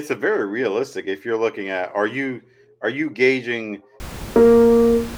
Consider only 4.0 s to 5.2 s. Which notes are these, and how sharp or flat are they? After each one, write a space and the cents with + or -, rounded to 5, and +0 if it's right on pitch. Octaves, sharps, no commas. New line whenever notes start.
A#3 -5